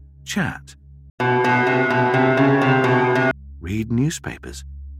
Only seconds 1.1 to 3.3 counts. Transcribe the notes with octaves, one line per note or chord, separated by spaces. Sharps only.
B2
B2
C3
B2
C3
C#3
C3
B2
C3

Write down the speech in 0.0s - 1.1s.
chat,